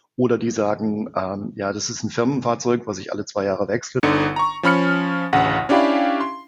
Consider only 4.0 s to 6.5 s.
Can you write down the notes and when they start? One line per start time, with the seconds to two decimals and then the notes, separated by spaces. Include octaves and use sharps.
4.03 G1 D3 D#4 C#7
4.36 A#5 C#6
4.63 F3 C#4 B5 F6 C#7
5.33 A1 D2 C#3 F#5
5.69 C#4 D4 E4 G4 F5 B5
6.21 C6